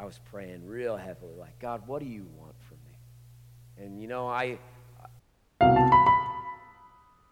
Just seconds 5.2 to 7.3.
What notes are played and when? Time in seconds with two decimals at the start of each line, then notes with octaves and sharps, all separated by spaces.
5.61 C2 B2 F5
5.76 A5
5.92 B5
6.07 B5